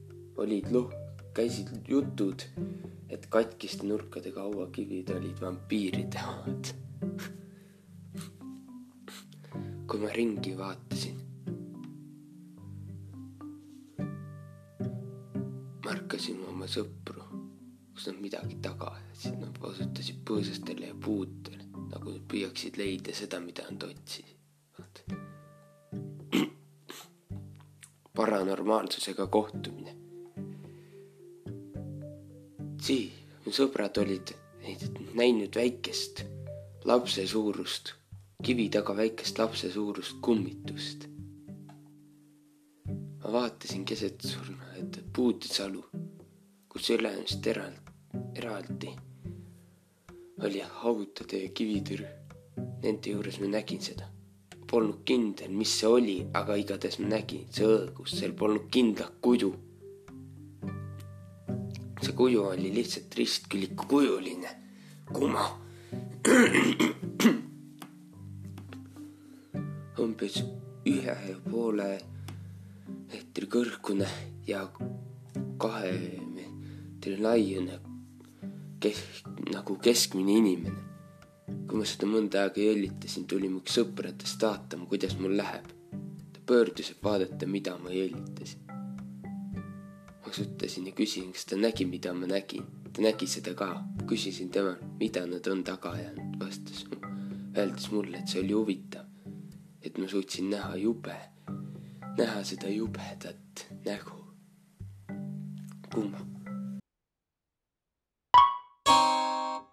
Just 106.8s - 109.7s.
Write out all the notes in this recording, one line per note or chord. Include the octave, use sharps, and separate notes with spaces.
B5 C#6
C4 D#4 C#5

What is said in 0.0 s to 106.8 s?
olid luh-, käisid jutud, et katkiste nurkadega hauakivid olid vampiiride omad. kui ma ringi vaatasin, märkasin oma sõpru, kus nad midagi taga ajasid, nad osutasid põõsastele ja puudele nagu püüaksid leida seda, mida nad otsisid. Paranormaalsusega kohtumine. siis mu sõbrad olid näinud väikest lapse suurust, kivi taga väikest lapse suurust kummitust. ma vaatasin keset surnuaeda puudesalu, kus ülemist eraldi, eraldi oli haudade ja kivitõrj. Nende juures ma nägin seda. Polnud kindel, mis see oli, aga igatahes ma nägin, see õõgus, seal polnud kindlat kuju. see kuju oli lihtsalt ristkülikukujuline, kuma. umbes ühe ja poole meetri kõrgune ja kahe meetri laiune kesk, nagu keskmine inimene. Kui ma seda mõnda aega jõllitasin, tuli mu üks sõpradest vaatama, kuidas mul läheb. ta pöördus, et vaadata, mida ma jõllitasin. kasutasin ja küsisin, kas ta nägi, mida ma nägin. ta nägi seda ka. küsisin tema, mida nad on taga ajanud, vastas, öeldes mulle, et see oli huvitav. et ma suutsin näha jube, näha seda jubedat nägu. kumma.